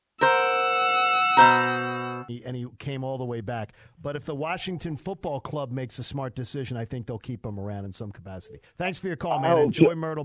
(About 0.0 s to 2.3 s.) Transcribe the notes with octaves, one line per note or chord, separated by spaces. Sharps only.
A#4 C5 F#5 E6
B2 C5 A#5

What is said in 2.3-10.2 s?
he and he came all the way back. But if the Washington Football Club makes a smart decision, I think they'll keep him around in some capacity. Thanks for your call, man. Oh, Enjoy. Myrtle